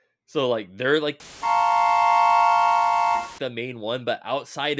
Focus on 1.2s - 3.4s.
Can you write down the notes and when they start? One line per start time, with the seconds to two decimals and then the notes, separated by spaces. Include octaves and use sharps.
1.42 F5 A5 A#5 C6 C#6